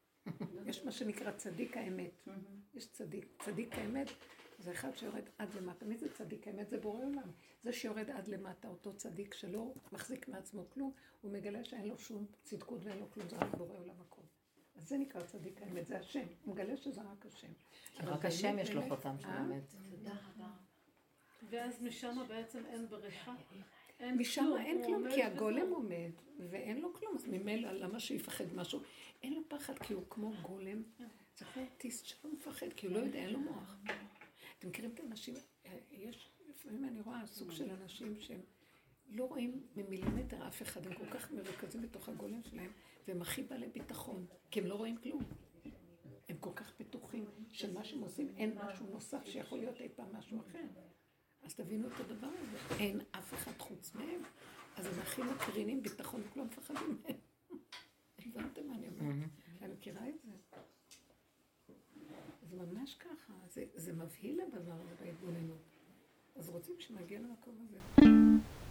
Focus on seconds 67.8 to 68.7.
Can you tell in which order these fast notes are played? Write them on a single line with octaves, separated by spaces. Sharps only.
C#4 D4 A3